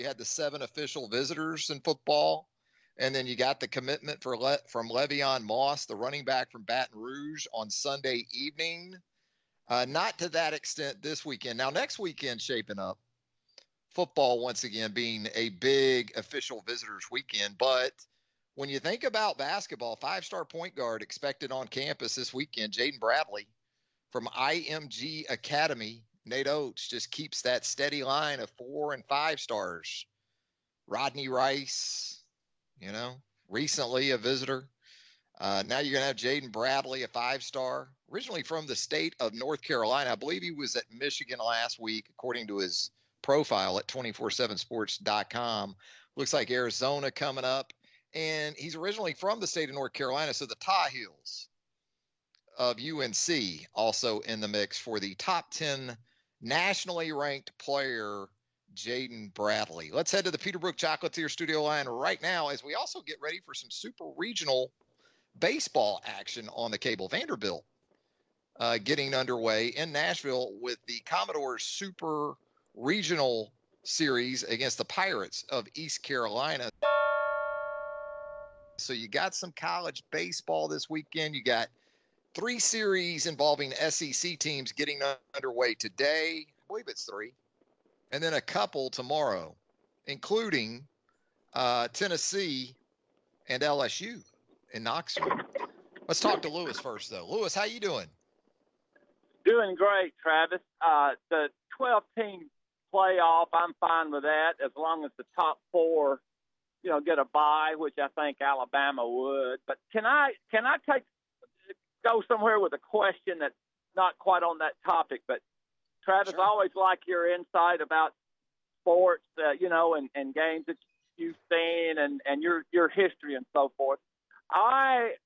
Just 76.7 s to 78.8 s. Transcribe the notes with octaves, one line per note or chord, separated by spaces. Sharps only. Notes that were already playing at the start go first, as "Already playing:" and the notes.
D5 D#5 A5 C#6 F6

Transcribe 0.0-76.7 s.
had the seven official visitors in football, and then you got the commitment for Le- from Le'Veon Moss, the running back from Baton Rouge, on Sunday evening. Uh, not to that extent this weekend. Now, next weekend shaping up, football once again being a big official visitors weekend. But when you think about basketball, five star point guard expected on campus this weekend, Jaden Bradley from IMG Academy Nate Oats just keeps that steady line of four and five stars. Rodney Rice, you know, recently a visitor. Uh, now you're going to have Jaden Bradley, a five star, originally from the state of North Carolina. I believe he was at Michigan last week, according to his profile at 247sports.com. Looks like Arizona coming up. And he's originally from the state of North Carolina, so the Tar Heels of UNC also in the mix for the top 10 nationally ranked player Jaden Bradley. Let's head to the Peterbrook Chocolatier studio line right now as we also get ready for some super regional baseball action on the cable. Vanderbilt uh, getting underway in Nashville with the Commodores Super Regional Series against the Pirates of East Carolina.